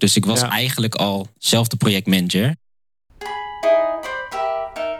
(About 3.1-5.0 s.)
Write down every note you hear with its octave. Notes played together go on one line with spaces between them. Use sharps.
G#4 B5
D#4 E4 G#4 D#5
C5 D5 B5
G4 A#4 E5 B5
D#4 A#4 E5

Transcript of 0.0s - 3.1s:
Dus ik was Ja. eigenlijk al zelf de projectmanager.